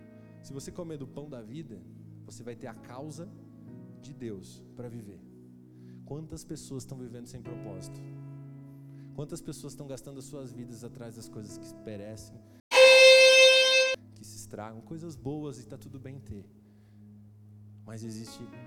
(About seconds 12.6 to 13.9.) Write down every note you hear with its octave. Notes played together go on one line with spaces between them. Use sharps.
C5